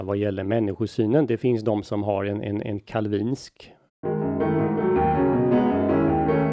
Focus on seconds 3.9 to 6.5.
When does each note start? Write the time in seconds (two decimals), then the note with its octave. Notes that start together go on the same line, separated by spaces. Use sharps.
4.03 D#3 G#3
4.21 F#2
4.40 D#3 A3 E4
4.59 G#2
4.77 F#3 A3
4.96 D#2
5.14 C#3 F#3 C#4
5.33 B2
5.51 G#3 B3 D#4
5.70 F#2
5.89 D#3 G#3 C#4 E4
6.07 D#2
6.26 D#3 A3 C#4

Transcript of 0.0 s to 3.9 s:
vad gäller människosynen. Det finns de som har en, en, en kalvinsk